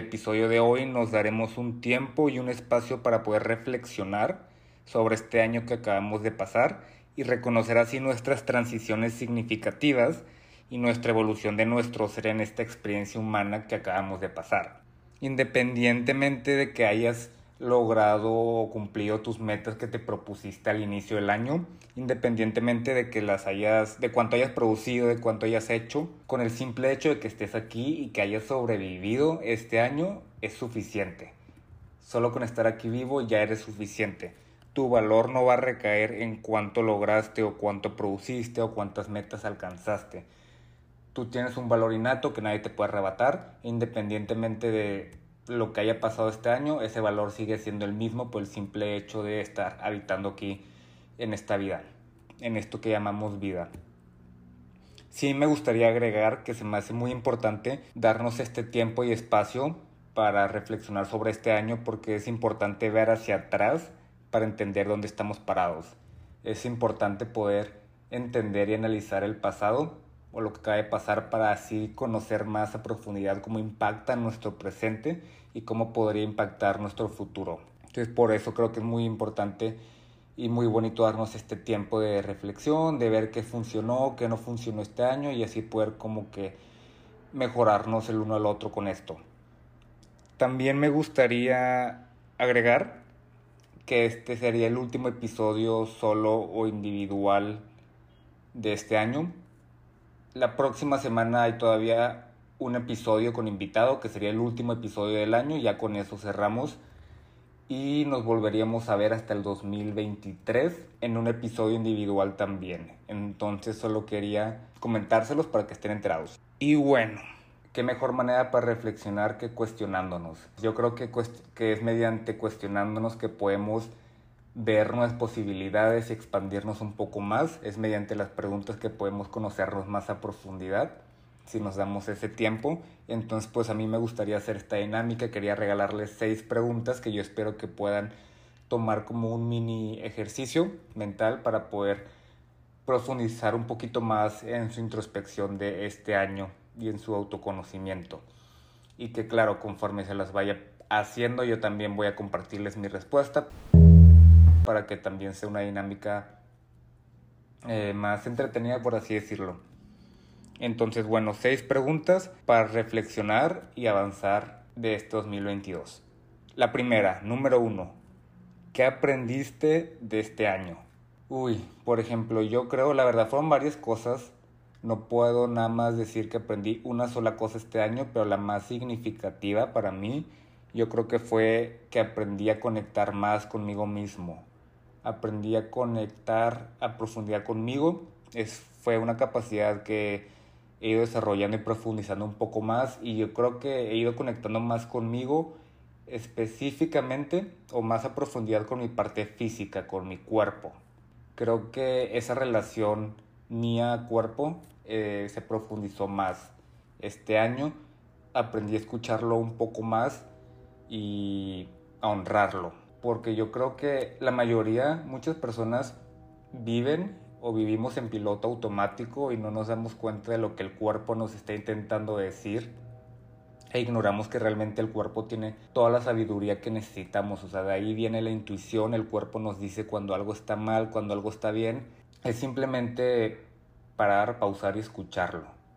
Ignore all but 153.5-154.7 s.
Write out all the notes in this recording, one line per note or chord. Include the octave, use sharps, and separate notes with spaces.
E2